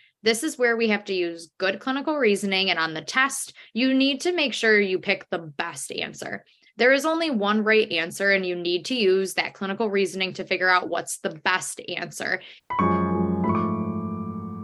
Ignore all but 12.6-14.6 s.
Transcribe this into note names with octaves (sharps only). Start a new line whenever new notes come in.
B5
F#2 F3 G#3 C#6
F#2 F3 G#3
G#2 F3 A3 B5
C#6
D6